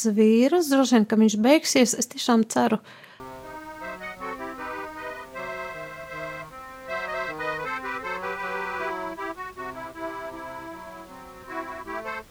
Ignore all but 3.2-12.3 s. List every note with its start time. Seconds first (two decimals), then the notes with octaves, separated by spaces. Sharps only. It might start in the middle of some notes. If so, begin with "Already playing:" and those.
Already playing: C3
3.43 D#4
3.81 F#3 C5 E5
4.00 D#5 F#5
4.20 C4 F#4 A4
4.39 E4 G4
4.58 D#4 G4 B4
4.96 C3 B4 D#5
5.34 F#3 C5 E5
5.72 D#3
6.11 D#3
6.50 C4
6.88 F#3 C5 E5
7.07 D#5
7.13 C5 E5
7.26 D#3
7.39 B4 D#5
7.58 B4
7.64 C4 A4 C5
7.84 G4 B4
8.03 F#3 A4 C5
8.22 G4 B4
8.40 F#3
8.80 E4
9.17 E4 G4
9.36 F#4
9.56 C3 F#4
9.75 E4
9.95 C3 E4
10.33 E4
10.71 F#3
11.09 C4
11.48 E4 F#4
11.67 F#4
11.86 A3 E4 G4
12.05 A4 C5